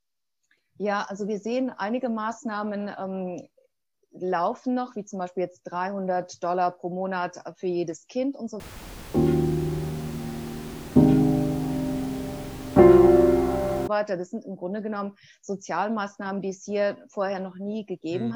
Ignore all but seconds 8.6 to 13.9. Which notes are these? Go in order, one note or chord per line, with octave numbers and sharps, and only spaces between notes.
D#2 D#3 F#3 C#4 F4
C2 C3 D#3 G#3 D#4
C2 C3 F#3 C4 F4